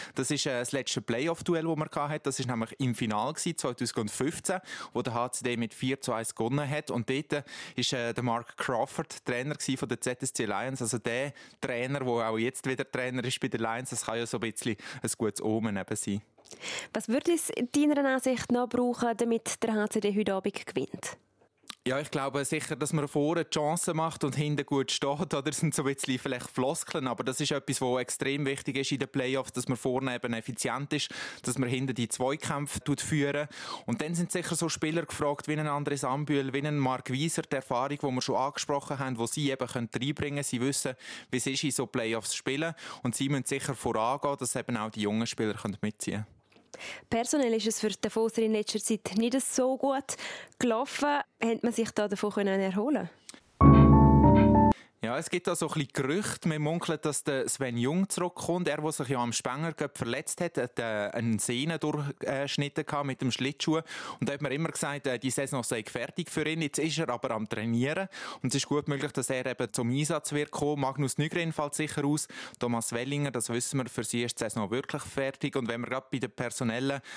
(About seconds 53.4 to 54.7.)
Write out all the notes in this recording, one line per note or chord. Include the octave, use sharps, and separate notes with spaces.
D2 C#3 G3 C#4 E4 C#6
A5
A2 G3 D4 A#5
A5